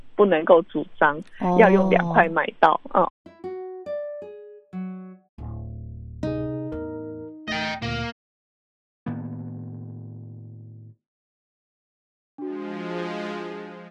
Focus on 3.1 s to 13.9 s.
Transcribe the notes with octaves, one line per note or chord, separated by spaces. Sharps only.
E4
F#4
D5
G#4
F#3
D1
C3 D#4 G#4
E2 A2 A#4
D1 A3 D#5 G5 A6
D2 A#2 A#3
A2 D#3 A#3 B3
F3 G#3 D4 F#4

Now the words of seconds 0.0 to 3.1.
不能够主张，要用两块买到啊。